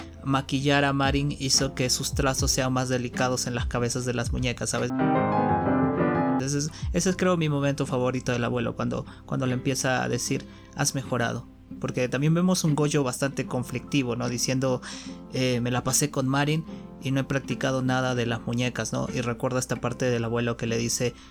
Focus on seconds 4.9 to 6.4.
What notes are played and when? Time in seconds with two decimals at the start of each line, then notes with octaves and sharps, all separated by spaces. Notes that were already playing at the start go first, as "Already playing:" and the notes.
Already playing: C3
4.99 D#3 G3
5.15 G#2 C5
5.32 D#3 G#5
5.37 B3
5.49 F2 G#5
5.65 C3 G3 D4
5.81 D3
5.97 F3 B3 D4
6.15 C3 G#5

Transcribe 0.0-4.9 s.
maquillar a Marin hizo que sus trazos sean más delicados en las cabezas de las muñecas, ¿sabes?